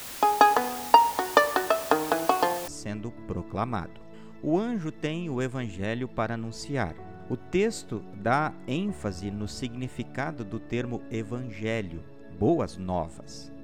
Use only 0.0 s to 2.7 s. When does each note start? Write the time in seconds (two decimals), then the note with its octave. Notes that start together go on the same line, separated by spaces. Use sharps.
0.23 G#4
0.41 G#4
0.56 B3
0.94 A#5
1.19 F#4
1.37 D5
1.56 F#4
1.70 E5
1.91 D#3
2.12 E3
2.29 F#4
2.42 F3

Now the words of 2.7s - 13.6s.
sendo proclamado. O anjo tem o Evangelho para anunciar. O texto dá ênfase no significado do termo Evangelho, boas novas.